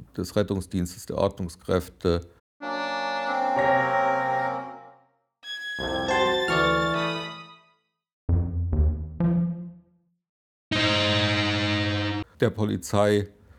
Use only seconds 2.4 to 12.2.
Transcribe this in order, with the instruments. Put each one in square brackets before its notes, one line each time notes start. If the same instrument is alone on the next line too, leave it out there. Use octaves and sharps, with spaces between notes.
[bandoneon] F#3 A#3 C#4 [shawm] D4
[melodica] C4
[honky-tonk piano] C3 C#5 A#6 [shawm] A#4
[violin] G#6
[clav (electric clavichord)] C2 F2 C3
[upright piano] F#4 C5 [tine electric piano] A5 C6 [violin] A6
[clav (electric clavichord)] D2 [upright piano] E3 [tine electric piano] D5 C#6 F6
[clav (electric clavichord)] A3 [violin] B5 D#6
[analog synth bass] F2
D#2
F3
[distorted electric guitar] D#4 C5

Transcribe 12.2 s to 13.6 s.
der Polizei,